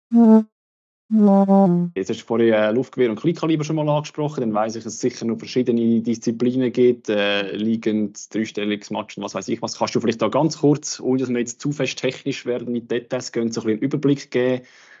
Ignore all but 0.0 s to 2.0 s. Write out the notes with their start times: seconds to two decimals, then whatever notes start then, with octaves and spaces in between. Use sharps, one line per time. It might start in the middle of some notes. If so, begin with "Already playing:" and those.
0.12 A#3
0.25 A3
1.11 A3
1.19 G#3
1.27 G3
1.47 G3
1.66 F3